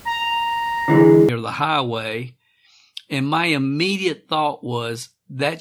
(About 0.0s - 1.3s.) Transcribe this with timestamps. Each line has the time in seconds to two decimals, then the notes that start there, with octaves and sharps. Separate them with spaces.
0.05 A#5
0.88 D3 E3 G#3